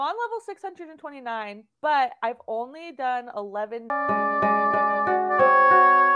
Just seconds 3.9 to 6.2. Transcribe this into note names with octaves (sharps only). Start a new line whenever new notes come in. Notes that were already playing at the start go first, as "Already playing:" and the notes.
Already playing: C#4 D5
G#3
G#3
G#3
F#4
D5
C4 C#5
F#4